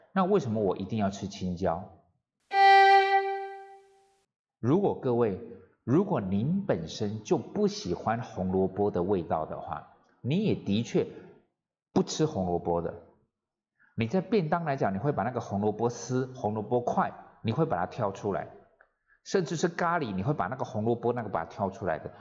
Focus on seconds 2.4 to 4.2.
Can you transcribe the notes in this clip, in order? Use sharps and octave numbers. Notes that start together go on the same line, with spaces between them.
G4